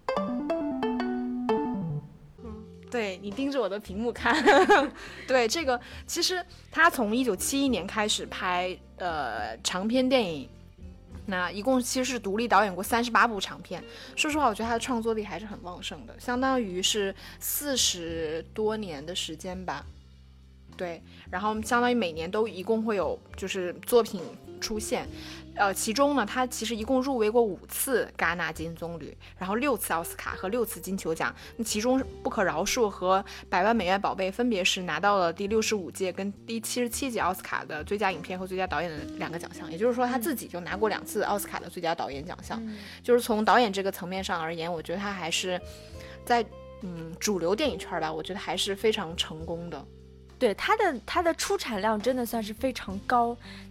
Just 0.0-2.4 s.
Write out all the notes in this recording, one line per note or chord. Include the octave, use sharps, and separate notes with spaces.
C5
G3 D5
B3
D4
E4 E5
D4
C4
B3 A4
F#4
A3 A4
D4
B3
G3
E3
D3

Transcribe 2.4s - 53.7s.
嗯，对你盯着我的屏幕看，对这个，其实他从一九七一年开始拍呃长篇电影，那一共其实是独立导演过三十八部长片。说实话，我觉得他的创作力还是很旺盛的，相当于是四十多年的时间吧。对，然后相当于每年都一共会有就是作品。出现。呃，其中呢，他其实一共入围过五次戛纳金棕榈，然后六次奥斯卡和六次金球奖。那其中《不可饶恕》和《百万美元宝贝》分别是拿到了第六十五届跟第七十七届奥斯卡的最佳影片和最佳导演的两个奖项。也就是说，他自己就拿过两次奥斯卡的最佳导演奖项。就是从导演这个层面上而言，我觉得他还是在嗯主流电影圈吧，我觉得还是非常成功的。对他的他的出产量真的算是非常高。